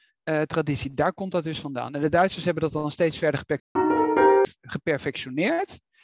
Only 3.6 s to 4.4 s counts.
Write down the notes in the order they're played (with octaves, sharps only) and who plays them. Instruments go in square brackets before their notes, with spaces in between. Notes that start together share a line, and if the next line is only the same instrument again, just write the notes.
[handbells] D#4 [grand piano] F#4
[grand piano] A#4
A4
[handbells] G4 C5 [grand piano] A#4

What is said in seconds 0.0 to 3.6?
uh, traditie. Daar komt dat dus vandaan. En de Duitsers hebben dat dan steeds verder